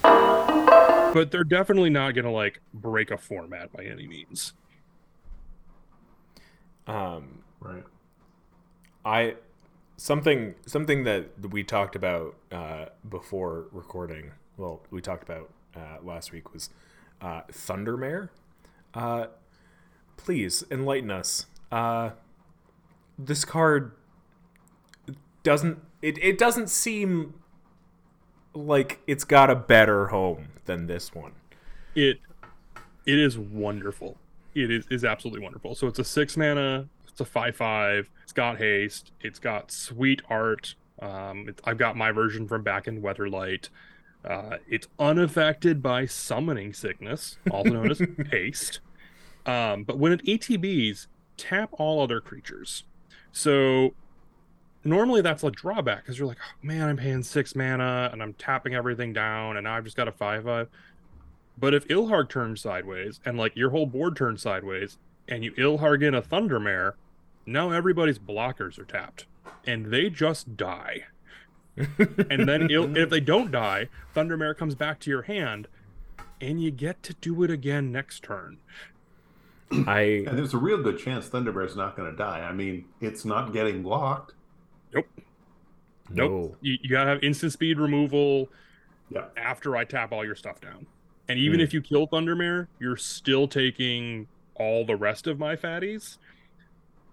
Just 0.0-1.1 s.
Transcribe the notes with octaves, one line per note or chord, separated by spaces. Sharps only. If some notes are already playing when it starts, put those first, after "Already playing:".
G3 A#3 E4
D#4
C5 E5
F4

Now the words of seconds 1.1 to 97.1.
but they're definitely not gonna like break a format by any means. um, Right. I something something that we talked about uh, before recording. Well, we talked about uh, last week was uh, Thundermare. Uh, please enlighten us. Uh, this card doesn't. It, it doesn't seem like it's got a better home than this one. It it is wonderful. It is is absolutely wonderful. So it's a six mana. It's a five five. It's got haste. It's got sweet art. Um, it, I've got my version from back in Weatherlight. Uh, it's unaffected by summoning sickness, also known as haste. Um, but when it ETBs, tap all other creatures. So normally that's a drawback because you're like, oh, man, I'm paying six mana and I'm tapping everything down, and now I've just got a five five. But if Ilharg turns sideways and like your whole board turns sideways, and you Ilharg in a Thundermare, now everybody's blockers are tapped, and they just die. and then Il- if they don't die, Thundermare comes back to your hand, and you get to do it again next turn. I And there's a real good chance Thundermare's not going to die. I mean, it's not getting blocked. Nope. no. Nope. You, you gotta have instant speed removal Yeah. after I tap all your stuff down. And even Hmm. if you kill Thundermare, you're still taking all the rest of my fatties.